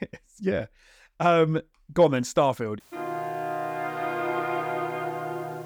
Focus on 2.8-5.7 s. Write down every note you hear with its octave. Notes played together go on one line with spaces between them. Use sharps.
B2 D#3 D#4 F4